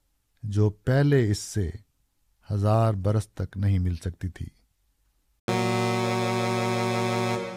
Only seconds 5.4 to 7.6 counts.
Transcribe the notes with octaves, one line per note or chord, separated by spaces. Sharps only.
A#2 F#3